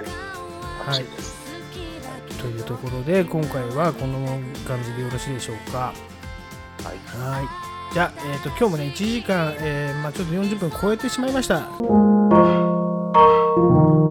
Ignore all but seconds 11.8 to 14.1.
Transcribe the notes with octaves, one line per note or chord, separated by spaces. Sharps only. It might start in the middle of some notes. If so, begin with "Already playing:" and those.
Already playing: A#3 F4 C5 F5
G#3
F3 C5 D#5 A#5 C#6
A#4 D#5 A#5 C#6
F3
D#3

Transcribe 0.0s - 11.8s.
はい。というところで今回はこの感じでよろしいでしょうか。はい。はい。じゃあ、えー、と今日もね1時間、えーまあ、ちょっと40分超えてしまいました。